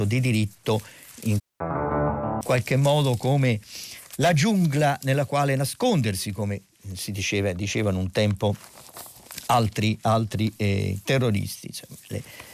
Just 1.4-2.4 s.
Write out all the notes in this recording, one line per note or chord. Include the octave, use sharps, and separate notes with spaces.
E2 E3
C#3
D2 D3
D2 D3
G#2
A2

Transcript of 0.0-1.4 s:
di diritto in